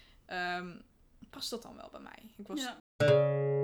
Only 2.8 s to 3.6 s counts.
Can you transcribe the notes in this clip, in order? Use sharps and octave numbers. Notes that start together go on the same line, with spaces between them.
D3
C#3